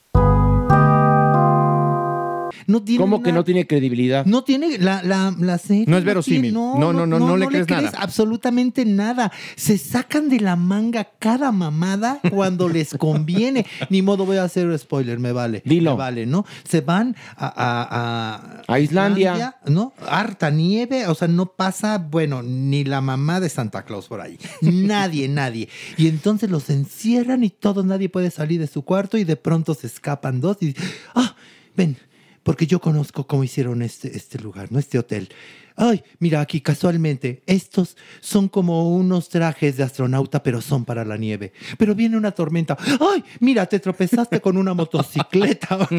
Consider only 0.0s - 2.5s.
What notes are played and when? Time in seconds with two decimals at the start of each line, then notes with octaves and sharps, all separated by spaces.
0.15 G1 B3 G#4
0.70 D3 A3 G4 D#5
1.34 F4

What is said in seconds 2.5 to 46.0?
No tiene ¿Cómo que no tiene credibilidad? No tiene la, la, la serie. No es verosímil. tiene- No, no, no, no le crees nada. absolutamente nada. Se sacan de la manga cada mamada cuando les conviene. Ni modo, voy a hacer spoiler, me vale. Dilo. Me vale, ¿no? Se van a, a, A Islandia. ¿no? Harta nieve, o sea, no pasa, bueno, ni la mamá de Santa Claus por ahí. Nadie, nadie. Y entonces los encierran y todos, nadie puede salir de su cuarto y de pronto se escapan dos y, ah, ven, porque yo conozco cómo hicieron este, este lugar, ¿no? Este hotel. Ay, mira aquí casualmente, estos son como unos trajes de astronauta, pero son para la nieve. Pero viene una tormenta. Ay, mira, te tropezaste con una motocicleta,